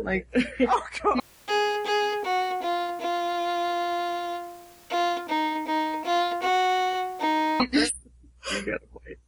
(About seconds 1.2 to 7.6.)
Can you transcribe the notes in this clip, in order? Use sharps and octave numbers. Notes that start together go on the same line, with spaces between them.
G#4
G#4
F#4
F4
F4
F4
D#4
D#4
F4
F#4
D#4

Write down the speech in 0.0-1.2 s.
Like, Oh god.